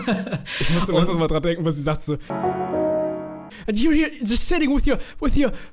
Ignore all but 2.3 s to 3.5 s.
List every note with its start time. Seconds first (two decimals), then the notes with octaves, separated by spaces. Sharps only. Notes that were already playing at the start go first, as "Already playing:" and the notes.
Already playing: C#3 F#3 A3 C#4 E4
2.43 F#4
2.73 D#4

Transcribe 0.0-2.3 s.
ich muss mal dran denken, was sie sagt so,